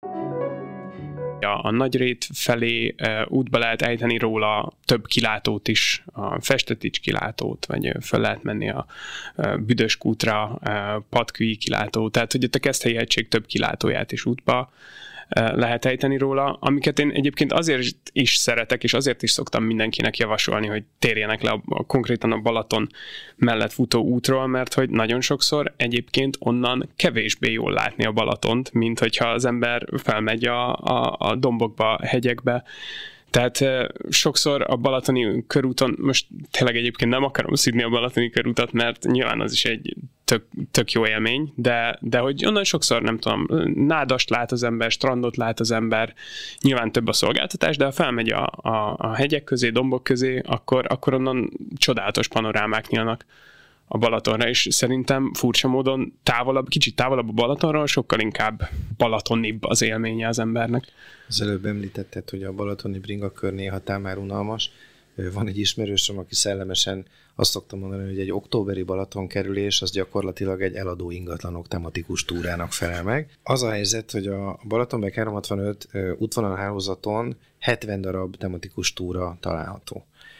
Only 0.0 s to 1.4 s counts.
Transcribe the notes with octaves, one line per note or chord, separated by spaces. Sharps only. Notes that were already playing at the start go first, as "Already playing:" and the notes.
G3 F#4
E4
C#3 G4
B4
G3 C#5
G3
F#3
D2
B4